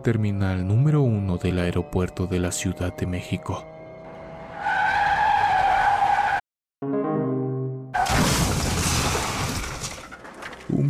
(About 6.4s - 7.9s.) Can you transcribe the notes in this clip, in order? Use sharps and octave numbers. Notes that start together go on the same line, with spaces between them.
C#3
G#3
D#3
C3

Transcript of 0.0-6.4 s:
terminal número uno del aeropuerto de la Ciudad de México,